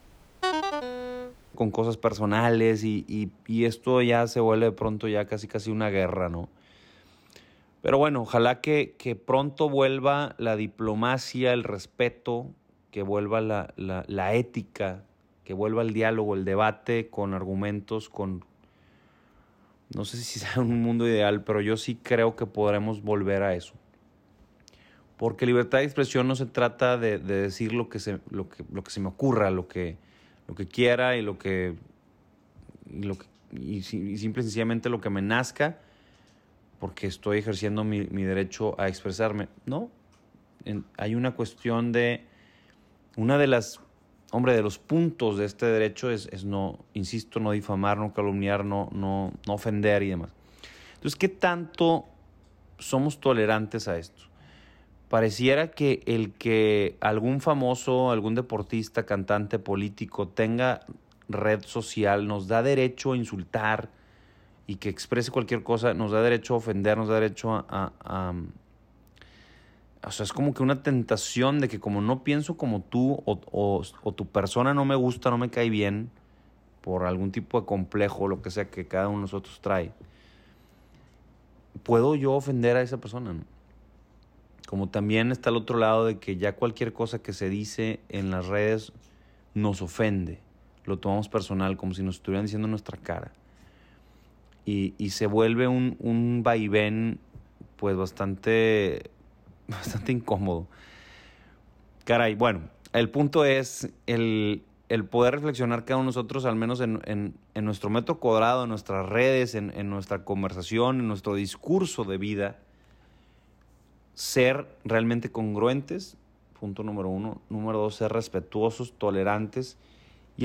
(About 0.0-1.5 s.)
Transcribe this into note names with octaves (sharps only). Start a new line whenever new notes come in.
F#4
D#4
G4
D4
B3